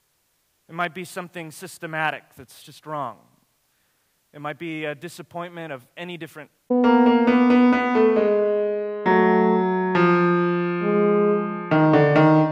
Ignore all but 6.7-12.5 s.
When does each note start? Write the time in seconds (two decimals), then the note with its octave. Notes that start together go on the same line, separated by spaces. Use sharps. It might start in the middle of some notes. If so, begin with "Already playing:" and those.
Already playing: B3
6.84 A#3
7.06 A#3
7.27 B3
7.50 B3
7.72 B3
7.95 A3
8.16 G#3
9.06 F#3 A3
9.95 F3
10.82 G#3
11.71 D#3
11.93 D3
12.16 D#3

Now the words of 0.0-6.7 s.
It might be something systematic that's just wrong. It might be a disappointment of any different,